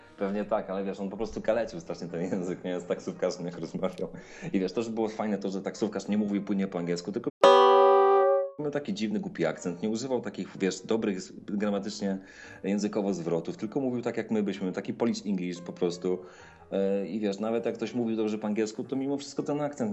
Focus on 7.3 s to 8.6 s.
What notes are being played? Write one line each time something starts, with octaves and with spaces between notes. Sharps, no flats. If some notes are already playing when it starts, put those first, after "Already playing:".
B3 G4 C#5